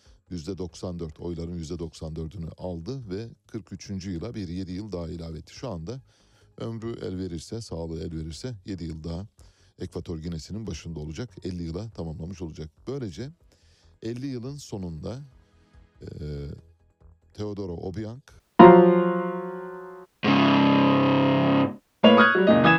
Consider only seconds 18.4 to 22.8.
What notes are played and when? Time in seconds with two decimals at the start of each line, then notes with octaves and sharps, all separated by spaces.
18.59 F3 F#3 F5 A#5 C6
20.24 G#2 C#3
22.03 A2 A#3 B4 C#5 F7
22.17 C#6 D#6 F6 F#6 G#6
22.35 F#3 G3
22.47 F#1 A#2 D#5
22.64 E3 D#6 G#6 E7